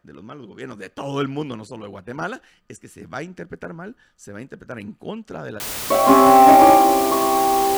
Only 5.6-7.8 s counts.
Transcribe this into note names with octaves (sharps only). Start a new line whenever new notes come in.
C#5 E5 F#5 G5
C4 C#4 G4
C#4 D#4 A#5
E4 D6
C#6